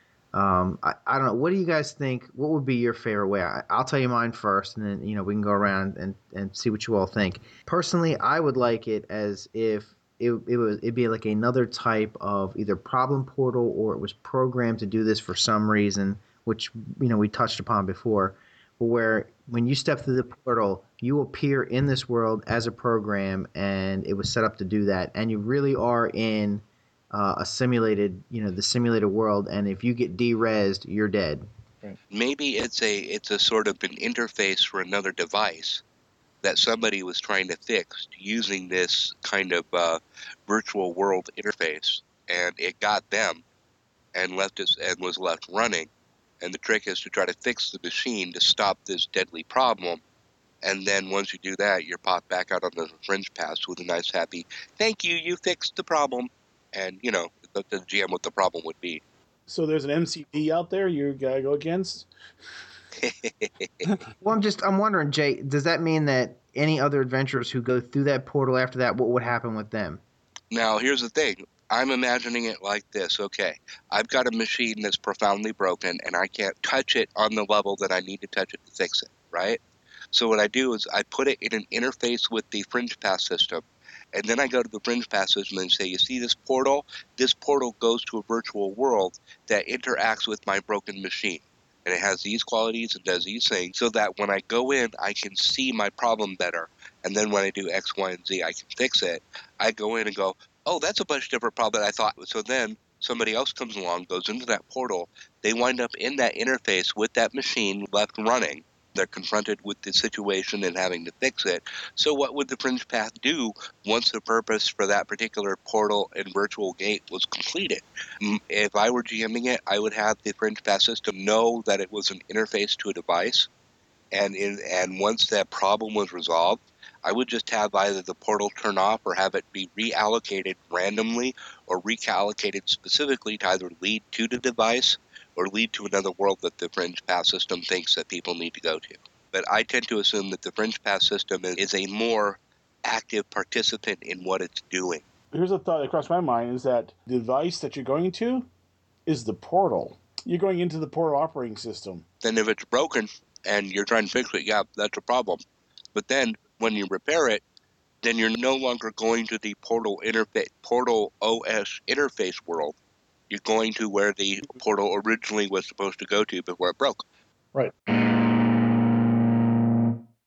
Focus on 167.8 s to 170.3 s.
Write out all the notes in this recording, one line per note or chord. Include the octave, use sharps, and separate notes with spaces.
A#2 G#3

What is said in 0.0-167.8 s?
Um, I, I don't know. What do you guys think? What would be your favorite way? I, I'll tell you mine first, and then you know we can go around and, and see what you all think. Personally, I would like it as if it, it was it'd be like another type of either problem portal or it was programmed to do this for some reason, which you know we touched upon before, where when you step through the portal, you appear in this world as a program, and it was set up to do that, and you really are in uh, a simulated, you know, the simulated world, and if you get derezzed, you're dead. Maybe it's a it's a sort of an interface for another device that somebody was trying to fix using this kind of uh, virtual world interface, and it got them and left us and was left running. And the trick is to try to fix the machine to stop this deadly problem And then once you do that, you're popped back out on the fringe path with a nice happy, thank you, you fixed the problem. And, you know, the, the GM what the problem would be. So there's an MCP out there you gotta go against. Well, I'm just I'm wondering, Jay, does that mean that any other adventurers who go through that portal after that, what would happen with them? Now, here's the thing. I'm imagining it like this. Okay, I've got a machine that's profoundly broken, and I can't touch it on the level that I need to touch it to fix it, right? So what I do is I put it in an interface with the Fringe Path system, and then I go to the Fringe Path system and say, you see this portal? This portal goes to a virtual world that interacts with my broken machine. And it has these qualities and does these things so that when I go in, I can see my problem better. And then when I do X, Y, and Z, I can fix it. I go in and go, oh, that's a much different problem than I thought. So then somebody else comes along, goes into that portal. They wind up in that interface with that machine left running. They're confronted with the situation and having to fix it. So, what would the Fringe Path do once the purpose for that particular portal and virtual gate was completed? Mm, If I were GMing it, I would have the Fringe Path system know that it was an interface to a device, and in, and once that problem was resolved, I would just have either the portal turn off or have it be reallocated randomly or recallocated specifically to either lead to the device or lead to another world that the Fringe Path system thinks that people need to go to. But I tend to assume that the Fringe Path system is, a more active participant in what it's doing. Here's a thought that crossed my mind is that the device that you're going to is the portal. You're going into the portal operating system. Then if it's broken and you're trying to fix it, yeah, that's a problem. But then when you repair it, then you're no longer going to the portal interface, portal OS interface world. You're going to where the portal originally was supposed to go to before it broke. Right.